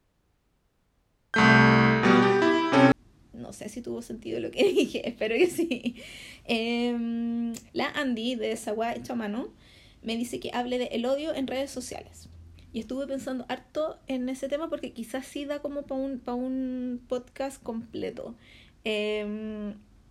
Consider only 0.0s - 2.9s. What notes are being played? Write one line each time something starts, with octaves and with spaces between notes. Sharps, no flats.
C2 A3 G6
B2 G3 B3
G4
E4
C3 C4 C#4 A4